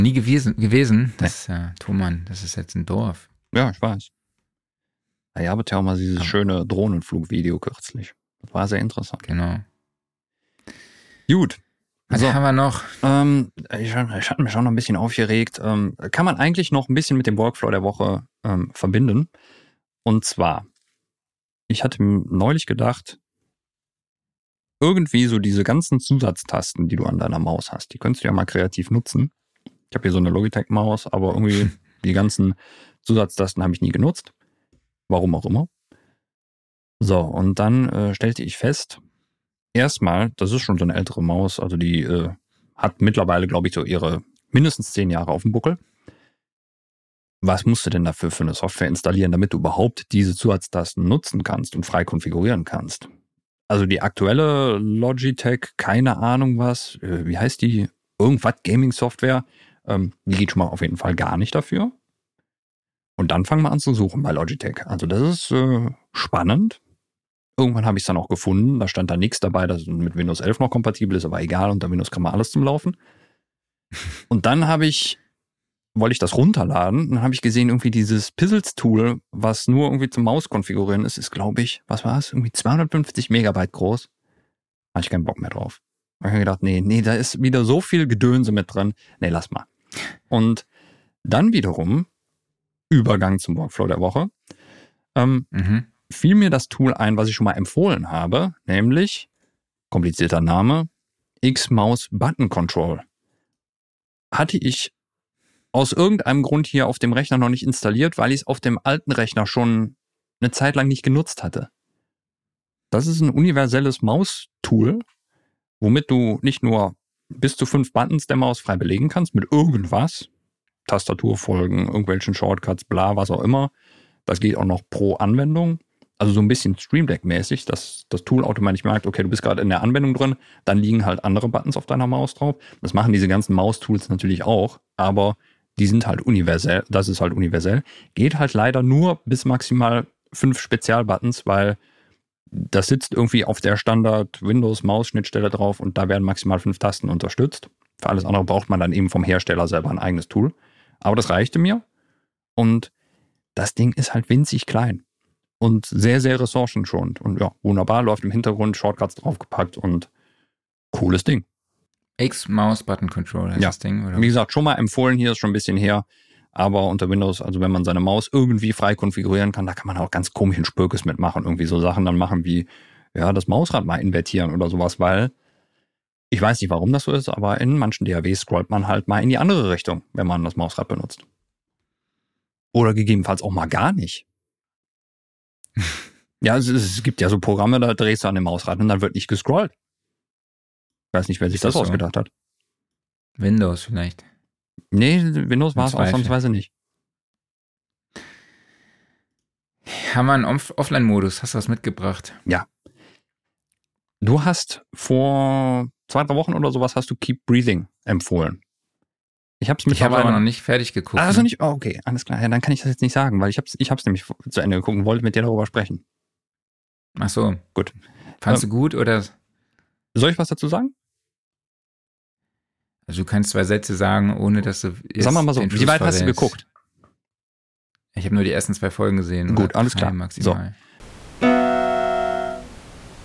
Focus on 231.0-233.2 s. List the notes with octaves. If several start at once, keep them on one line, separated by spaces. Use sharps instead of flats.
F#3 B3 E5 F5